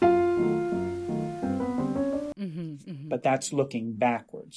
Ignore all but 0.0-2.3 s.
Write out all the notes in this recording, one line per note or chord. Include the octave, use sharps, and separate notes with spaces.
F#2 F4 F5
D#3 F#3 A3
F#2
D#3 F#3 A3
G2 C4 C5
B3 B4
D3 G3 C4 C5
C#4 C#5
D4 D5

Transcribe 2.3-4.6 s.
Mm-hmm, mm-hmm. But that's looking backwards.